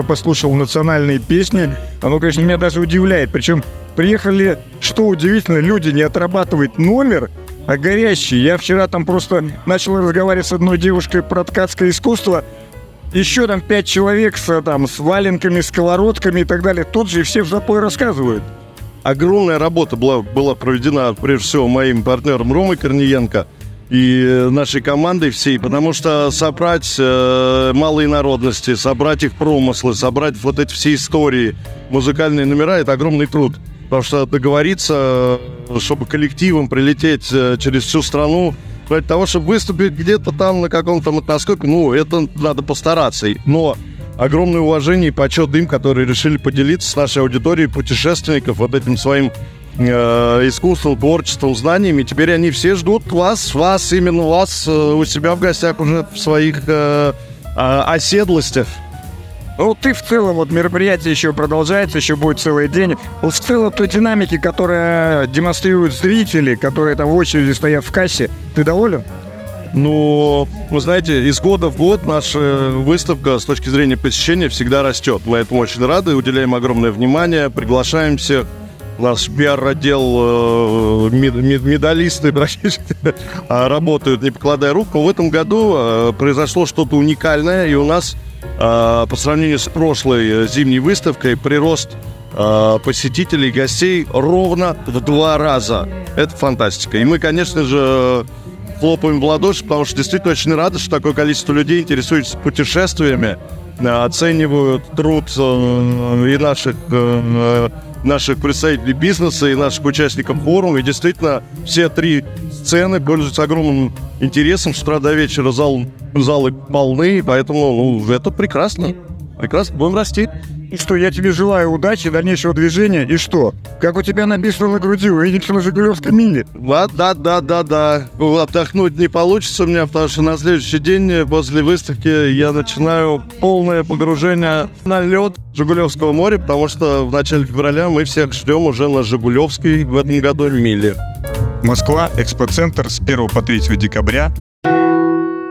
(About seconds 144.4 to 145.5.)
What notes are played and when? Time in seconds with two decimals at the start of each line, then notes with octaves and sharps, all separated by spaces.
144.64 E3 F#4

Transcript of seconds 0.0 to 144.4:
послушал, национальные песни, оно, конечно, меня даже удивляет. Причем приехали, что удивительно, люди не отрабатывают номер, а горящие. Я вчера там просто начал разговаривать с одной девушкой про ткацкое искусство, еще там пять человек с, там, с валенками, сковородками и так далее. Тут же все в запой рассказывают. Огромная работа была, была проведена, прежде всего, моим партнером Ромой Корниенко и нашей командой всей, потому что собрать э, малые народности, собрать их промыслы, собрать вот эти все истории, музыкальные номера– это огромный труд. Потому что договориться, чтобы коллективом прилететь э, через всю страну, для того, чтобы выступить где-то там на каком-то мотоскопе, ну, это надо постараться. Но огромное уважение и почет им, которые решили поделиться с нашей аудиторией путешественников вот этим своим э, искусством, творчеством, знаниями. Теперь они все ждут вас, вас, именно вас э, у себя в гостях уже в своих э, э, оседлостях. Ну, ты в целом, вот мероприятие еще продолжается, еще будет целый день. В целом той динамики, которая демонстрируют зрители, которые там в очереди стоят в кассе, ты доволен? Ну, вы знаете, из года в год наша выставка с точки зрения посещения всегда растет. Мы этому очень рады, уделяем огромное внимание, приглашаем всех. Наш пиар-отдел, э, мед- мед- медалисты а, работают, не покладая рук. Но в этом году э, произошло что-то уникальное, и у нас э, по сравнению с прошлой зимней выставкой прирост посетителей, гостей ровно в два раза. Это фантастика. И мы, конечно же, хлопаем в ладоши, потому что действительно очень рады, что такое количество людей интересуется путешествиями, оценивают труд и наших, наших представителей бизнеса, и наших участников форума. И действительно, все три сцены пользуются огромным интересом. С утра до вечера зал, залы полны, поэтому ну, это прекрасно. Прекрасно, будем расти. И что, я тебе желаю удачи, дальнейшего движения. И что? Как у тебя написано на груди, увидите на Жигулевском миле. Да, да, да, да, да. Отдохнуть не получится у меня, потому что на следующий день после выставки я начинаю полное погружение на лед Жигулевского моря, потому что в начале февраля мы всех ждем уже на Жигулевской в этом году миле. Москва, экспоцентр с 1 по 3 декабря.